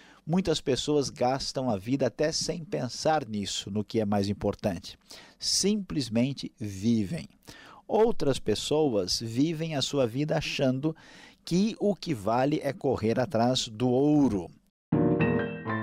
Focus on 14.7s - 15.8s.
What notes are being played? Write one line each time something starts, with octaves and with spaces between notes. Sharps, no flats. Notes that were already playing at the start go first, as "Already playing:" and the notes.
E2 A#2 D3 D#3 F3 F#3
E2 A#2 G#3 A#6 E7
G6
A2 C6 A6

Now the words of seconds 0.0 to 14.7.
Muitas pessoas gastam a vida até sem pensar nisso, no que é mais importante. Simplesmente vivem. Outras pessoas vivem a sua vida achando que o que vale é correr atrás do ouro.